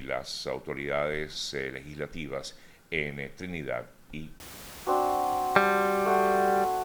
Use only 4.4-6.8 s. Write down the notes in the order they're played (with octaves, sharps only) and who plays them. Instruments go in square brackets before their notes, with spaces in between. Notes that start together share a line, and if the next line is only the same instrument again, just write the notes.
[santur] C4 D4 F#4
[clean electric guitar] G3 [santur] A5
[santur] A3 F#5 C6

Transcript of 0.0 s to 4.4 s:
las autoridades eh, legislativas en eh, Trinidad y